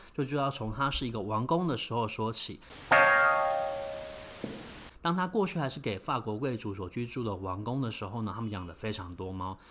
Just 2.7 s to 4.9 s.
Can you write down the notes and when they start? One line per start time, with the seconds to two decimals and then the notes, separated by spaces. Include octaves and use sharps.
2.91 C#5 D#5 F5 G5 A5